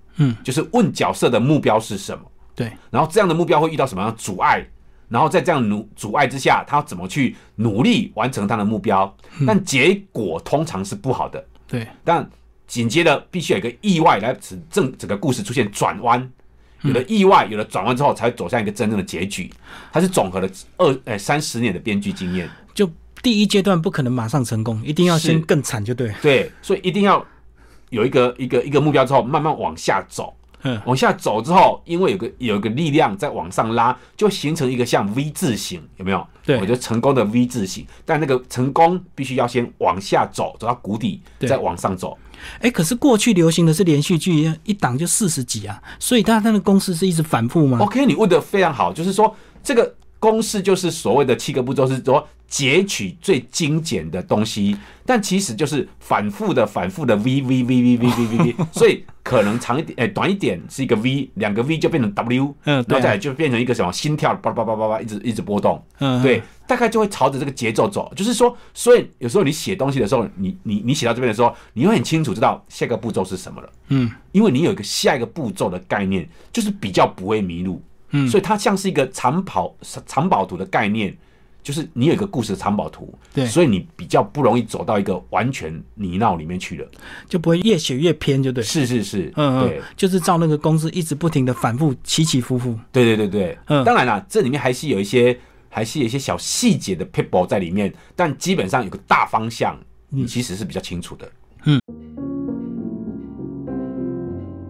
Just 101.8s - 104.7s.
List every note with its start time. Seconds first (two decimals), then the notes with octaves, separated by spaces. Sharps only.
101.88 D#2 A#3
102.17 C#3 C#4
102.22 F3
102.48 A#1 A#3
102.77 A2 F#3
103.07 C#2
103.37 C#3 F#3
103.67 C2 C4
103.96 C3 F3
104.27 F#1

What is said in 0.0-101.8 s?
嗯，就是问角色的目标是什么，对，然后这样的目标会遇到什么样的阻碍，然后在这样努阻碍之下，他要怎么去努力完成他的目标？但结果通常是不好的，对，但紧接着必须有一个意外来使正整个故事出现转弯。有了意外，有了转弯之后，才会走向一个真正的结局。它是总和了二呃三十年的编剧经验，就第一阶段不可能马上成功，一定要先更惨就对了。对，所以一定要有一个一个一个目标之后，慢慢往下走。嗯往下走之后，因为有个有一个力量在往上拉，就形成一个像 V 字形，有没有？对我觉得成功的 V 字形，但那个成功必须要先往下走，走到谷底，对再往上走。哎，可是过去流行的是连续剧，一档就四十集啊，所以它它的公式是一直反复吗？OK，你问的非常好，就是说这个公式就是所谓的七个步骤，是说截取最精简的东西，但其实就是反复的、反复的 V V V V V V V V，所以可能长一点，哎、短一点是一个 V，两个 V 就变成 W，嗯对啊然后再来就变成一个什么心跳，叭叭叭叭叭，一直一直波动，嗯对，大概就会朝着这个节奏走。就是说，所以有时候你写东西的时候，你你你写到这边的时候，你会很清楚知道下一个步骤是什么了。嗯，因为你有一个下一个步骤的概念，就是比较不会迷路。嗯，所以它像是一个藏宝藏宝图的概念，就是你有一个故事的藏宝图，对所以你比较不容易走到一个完全泥淖里面去了。就不会越写越偏，就对。是是是，嗯对嗯，就是照那个公式一直不停的反复起起伏伏。对对对对，嗯当然啦，这里面还是有一些还是有一些小细节的 people 在里面，但基本上有个大方向，你其实是比较清楚的。嗯，